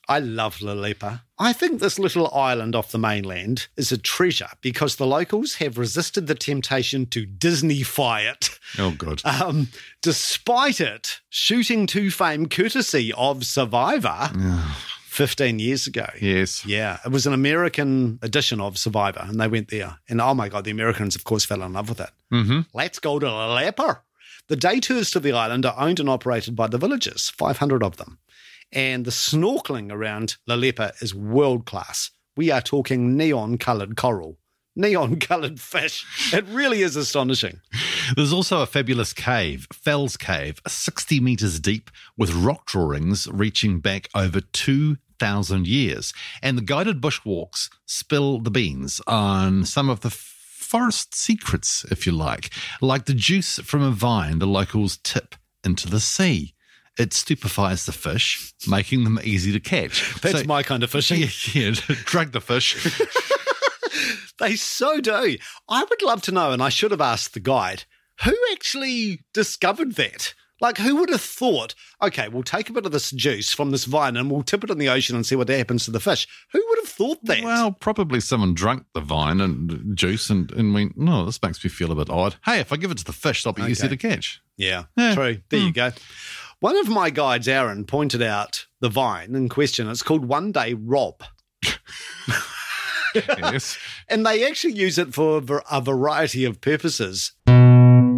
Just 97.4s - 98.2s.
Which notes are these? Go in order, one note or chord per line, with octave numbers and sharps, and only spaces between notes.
B2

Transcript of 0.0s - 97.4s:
I love Lelepa. I think this little island off the mainland is a treasure because the locals have resisted the temptation to Disneyfy it. Oh, good. Um, despite it shooting to fame courtesy of Survivor 15 years ago. yes. Yeah, it was an American edition of Survivor, and they went there. And oh my God, the Americans, of course, fell in love with it. Mm-hmm. Let's go to Lelepa. The day tours to the island are owned and operated by the villagers, 500 of them. And the snorkeling around Lelepa is world class. We are talking neon coloured coral, neon coloured fish. It really is astonishing. There's also a fabulous cave, Feles Cave, 60 metres deep, with rock drawings reaching back over 2,000 years. And the guided bushwalks spill the beans on some of the forest secrets, if you like, like the juice from a vine the locals tip into the sea. It stupefies the fish, making them easy to catch. That's So- my kind of fishing. yeah, yeah, drag the fish. They so do. I would love to know, and I should have asked the guide, who actually discovered that? Like, who would have thought, okay, we'll take a bit of this juice from this vine and we'll tip it in the ocean and see what happens to the fish? Who would have thought that? Well, probably someone drank the vine and juice and, and went, no, this makes me feel a bit odd. Hey, if I give it to the fish, they'll be easy Okay. to catch. yeah, Yeah. true. There you hmm. go. One of my guides, Aaron, pointed out the vine in question. It's called One Day Rob. yes. And they actually use it for a variety of purposes.